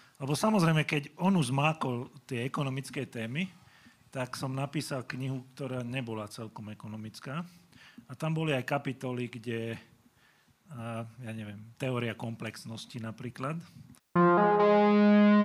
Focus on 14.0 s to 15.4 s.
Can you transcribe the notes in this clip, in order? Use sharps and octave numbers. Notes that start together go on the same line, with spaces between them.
F3
G#3
G#3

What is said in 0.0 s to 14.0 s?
lebo samozrejme, keď on už zmákol tie ekonomické témy, tak som napísal knihu, ktorá nebola celkom ekonomická. A tam boli aj kapitoly, kde, a, ja neviem, teória komplexnosti napríklad.